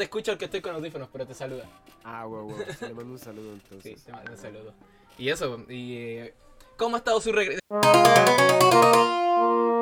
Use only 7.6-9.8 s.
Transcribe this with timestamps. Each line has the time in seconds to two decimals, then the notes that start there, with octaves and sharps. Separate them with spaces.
7.71 G#3
7.83 D#4
7.94 F4
8.05 A#3
8.16 F#3
8.27 B3
8.38 F#3 C#4
8.49 D#4
8.61 F#4
8.71 A#3 F4
8.82 D#4
8.93 F4
9.39 A#3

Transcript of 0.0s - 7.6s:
escucho el que estoy con audífonos, pero te saluda. Ah, güey, güey. Le mando un saludo Sí, entonces. te mando un saludo. Y eso, y eh, ¿cómo ha estado su regreso